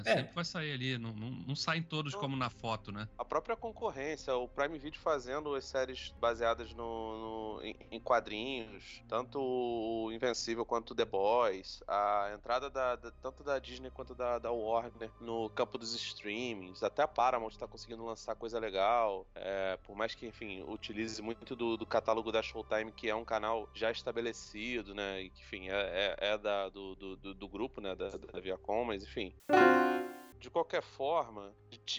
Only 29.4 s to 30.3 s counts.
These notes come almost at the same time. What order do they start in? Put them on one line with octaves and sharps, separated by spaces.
D4 F#4 F4 C4